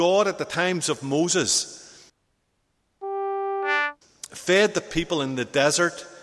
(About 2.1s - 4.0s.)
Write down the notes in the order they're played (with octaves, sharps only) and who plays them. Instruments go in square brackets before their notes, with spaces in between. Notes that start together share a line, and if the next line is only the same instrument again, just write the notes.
[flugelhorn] G4
[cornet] D4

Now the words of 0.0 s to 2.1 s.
God at the times of Moses